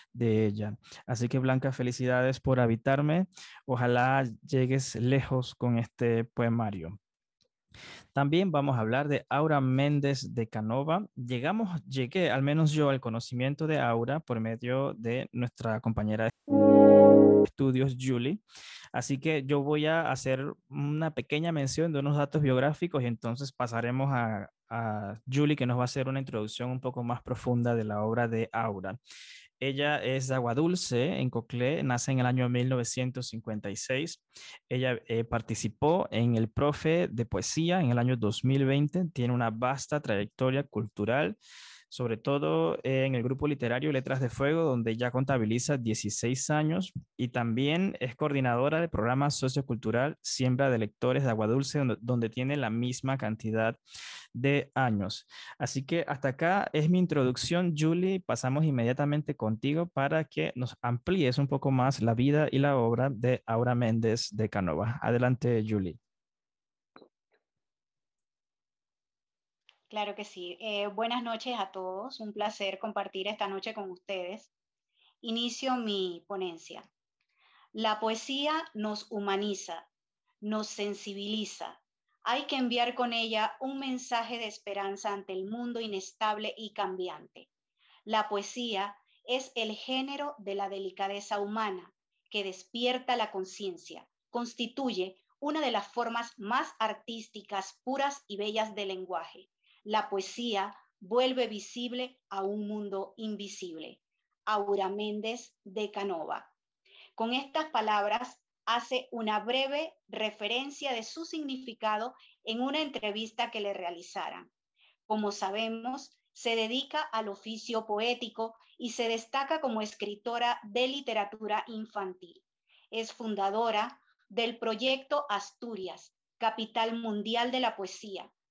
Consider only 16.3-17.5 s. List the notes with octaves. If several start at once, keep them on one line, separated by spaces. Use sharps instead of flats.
G#2 D#3 G#3 C#4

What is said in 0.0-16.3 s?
de ella. Así que Blanca, felicidades por habitarme. Ojalá llegues lejos con este poemario. También vamos a hablar de Aura Méndez de Canova. Llegamos, llegué al menos yo al conocimiento de Aura por medio de nuestra compañera de